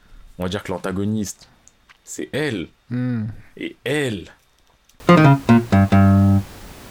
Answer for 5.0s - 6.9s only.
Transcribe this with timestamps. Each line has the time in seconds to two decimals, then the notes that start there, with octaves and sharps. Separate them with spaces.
5.09 F3
5.17 D#3
5.24 C#3
5.49 A#2
5.72 G2
5.92 G2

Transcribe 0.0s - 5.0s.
on va dire que l'antagoniste, c'est elle. Hmm. Et elle,